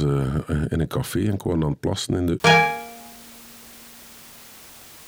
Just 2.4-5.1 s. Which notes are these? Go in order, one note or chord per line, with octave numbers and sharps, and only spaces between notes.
A#3 A#4 G#5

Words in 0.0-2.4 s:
eh, in een café en kwam het plassen in de